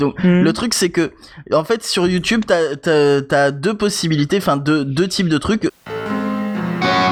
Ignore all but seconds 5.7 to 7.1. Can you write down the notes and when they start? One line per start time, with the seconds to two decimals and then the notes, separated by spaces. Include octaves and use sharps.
5.86 A1 A4
6.06 G#3 C4
6.55 E2 B2 F3
6.82 A2 C#4 F#4 F#6 C#7